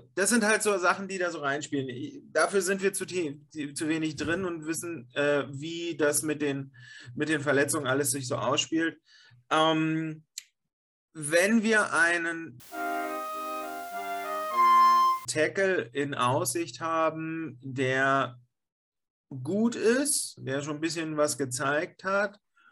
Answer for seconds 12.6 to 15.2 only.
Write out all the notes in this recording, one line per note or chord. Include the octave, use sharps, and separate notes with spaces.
C4 D#4 G4 F5
D#5
C4 D#4 G4
F5
G3 D4 G4 F5
D#5
A#3 F4 C6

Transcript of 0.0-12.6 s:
das sind halt so Sachen, die da so reinspielen. Ich, dafür sind wir zu, zu wenig drin und wissen, äh, wie das mit den, mit den Verletzungen alles sich so ausspielt. Ähm, wenn wir einen